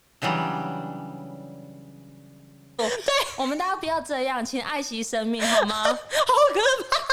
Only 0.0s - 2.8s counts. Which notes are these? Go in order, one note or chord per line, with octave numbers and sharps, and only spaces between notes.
C#3 E3 F#3 G3 D4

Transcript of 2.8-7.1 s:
对，我们大家不要这样，请爱惜生命好吗？好可怕。